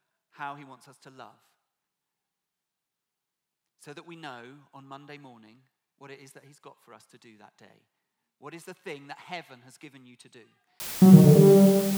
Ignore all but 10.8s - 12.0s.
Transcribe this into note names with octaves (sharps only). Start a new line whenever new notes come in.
F#3
D#3
D3
G3